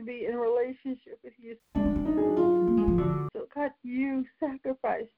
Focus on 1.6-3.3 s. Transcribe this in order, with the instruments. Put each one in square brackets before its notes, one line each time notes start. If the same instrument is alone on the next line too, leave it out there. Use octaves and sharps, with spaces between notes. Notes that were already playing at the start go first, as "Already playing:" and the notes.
[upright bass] G#3 [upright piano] D4
[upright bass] F#3
F#3
[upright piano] D#4
G#4
F#4
F4
[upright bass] A#3
G#3
F3
[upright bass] D3 [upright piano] F#4